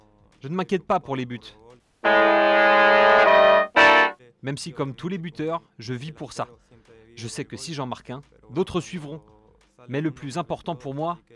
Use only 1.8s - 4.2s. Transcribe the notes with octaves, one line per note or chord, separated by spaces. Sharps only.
A2 G#3
G2 G3 A3 D#5
G3 A#3 D4 E4 F#4 A4